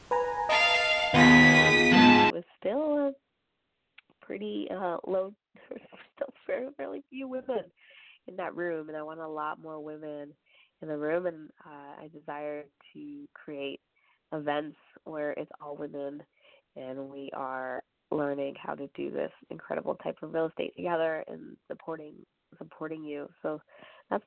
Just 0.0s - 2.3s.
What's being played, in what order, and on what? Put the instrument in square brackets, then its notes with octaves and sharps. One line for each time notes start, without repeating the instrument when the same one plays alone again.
[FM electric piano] B4 G#5 A#5
[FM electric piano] D#5 A5 [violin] F5
[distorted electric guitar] D#2 [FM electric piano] B3 F4 G#4 [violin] D#6 B6
[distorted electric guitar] F2 G#2 [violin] A5